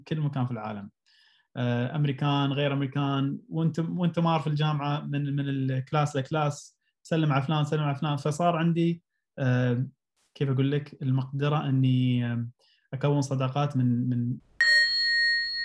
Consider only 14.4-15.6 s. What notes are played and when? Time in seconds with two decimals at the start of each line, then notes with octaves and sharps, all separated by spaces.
14.61 A#6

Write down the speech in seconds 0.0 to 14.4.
كل مكان في العالم. أمريكان غير أمريكان. وأنت وأنت مار في الجامعة من من ال class ل class سلم على فلان سلم على فلان. فصار عندي كيف أقول لك المقدرة إني أكون صداقات من من